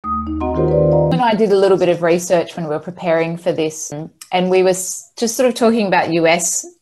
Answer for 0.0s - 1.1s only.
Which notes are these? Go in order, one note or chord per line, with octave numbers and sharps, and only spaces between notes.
D#2 A3 D#6
D#4
C4 F#4 D#5 F#5 A#5 C6
D#3 F4 G4 A#4 C5 C#5
B4 D5
D5 D#5 F5 F#5 A#5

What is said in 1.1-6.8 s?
and I did a little bit of research when we were preparing for this, and we were just sort of talking about US